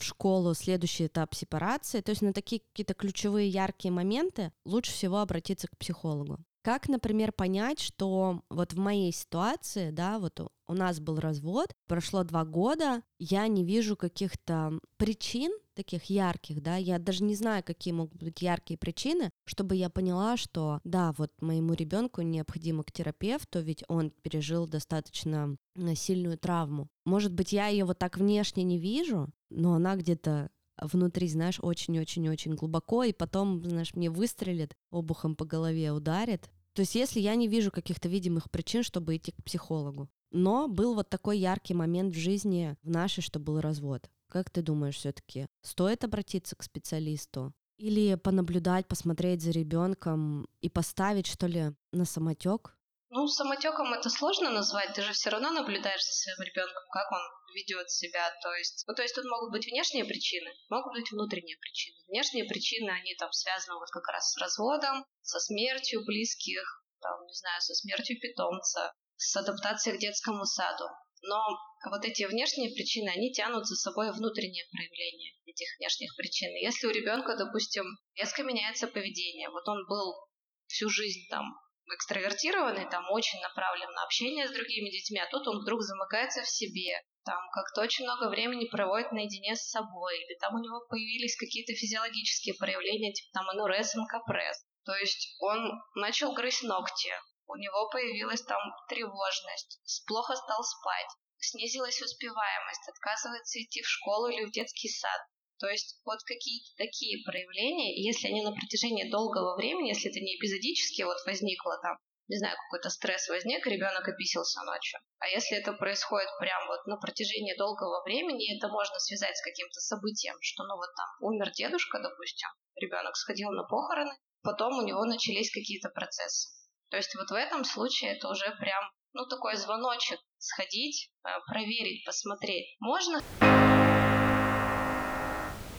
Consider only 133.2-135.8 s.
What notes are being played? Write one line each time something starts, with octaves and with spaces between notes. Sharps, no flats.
G#1 G#2 C4 D#7